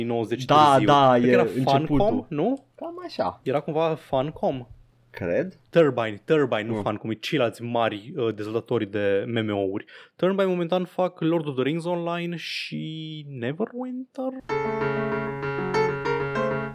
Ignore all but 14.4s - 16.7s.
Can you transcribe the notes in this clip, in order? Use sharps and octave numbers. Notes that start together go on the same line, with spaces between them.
C#3 A4
A3
C#3
A3
C#3
C#3
C#3
F#3
C#3 A4
C#3
C#3 A#4
C#3
A3 C5
C#3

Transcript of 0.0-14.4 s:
90 Da, târziu. da, cred e că era începutul. Funcom, nu? Cam așa, Era cumva Funcom. Cred. Turbine, Turbine, nu Mm. Funcom, e ceilalți mari uh, dezvoltatori de MMO-uri. Turbine momentan fac Lord of the Rings Online și Neverwinter?